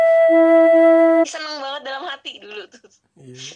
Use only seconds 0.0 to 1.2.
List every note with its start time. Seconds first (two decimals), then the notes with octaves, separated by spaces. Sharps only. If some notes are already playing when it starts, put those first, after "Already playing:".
Already playing: E5
0.27 E4
0.70 E4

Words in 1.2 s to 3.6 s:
seneng banget dalam hati dulu tuh iya